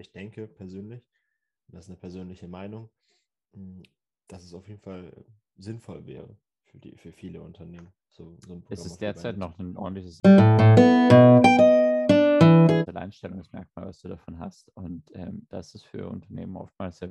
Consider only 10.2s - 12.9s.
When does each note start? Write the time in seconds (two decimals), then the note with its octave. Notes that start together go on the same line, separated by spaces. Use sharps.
10.24 G3
10.38 A2
10.59 A2
10.77 B3
11.10 B2
11.44 G5
11.59 D#5
12.09 D4
12.41 E3
12.69 G#4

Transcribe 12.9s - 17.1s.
Alleinstellungsmerkmal, was du davon hast. Und ähm, das ist für Unternehmen oftmals sehr